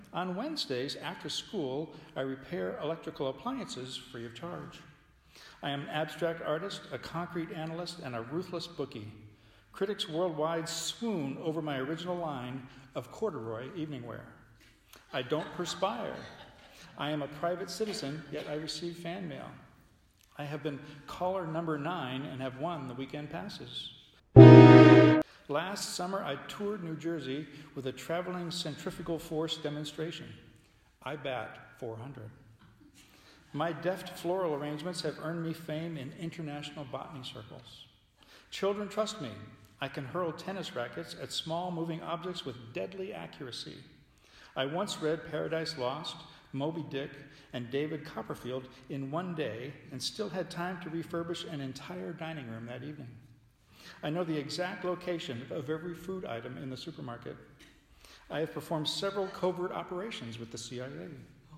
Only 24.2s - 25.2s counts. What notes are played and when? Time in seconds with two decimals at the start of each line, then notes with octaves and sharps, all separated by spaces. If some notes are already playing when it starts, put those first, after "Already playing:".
24.36 B2 D3 B3 D#4 E4 G4